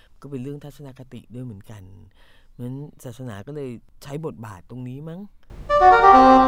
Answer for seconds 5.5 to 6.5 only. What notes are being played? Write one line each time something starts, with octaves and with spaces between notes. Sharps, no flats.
D5
F#4
A#4
G4
C4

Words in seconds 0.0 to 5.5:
ก็เป็นเรื่องทัศนคติด้วยเหมือนกันเพราะฉะนั้นศาสนาก็เลยใช้บทบาทตรงนี้มั้ง